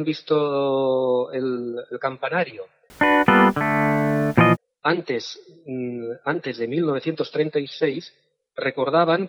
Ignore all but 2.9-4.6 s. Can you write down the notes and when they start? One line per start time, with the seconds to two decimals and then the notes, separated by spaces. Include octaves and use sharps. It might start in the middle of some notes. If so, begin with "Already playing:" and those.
3.01 D4 F#4 B4
3.28 G3 A#3 B3 F4 A4 B4
3.56 D3 A3
4.37 A#2 E3 F3 F4 D#5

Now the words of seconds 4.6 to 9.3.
antes, mm, antes de 1936 recordaban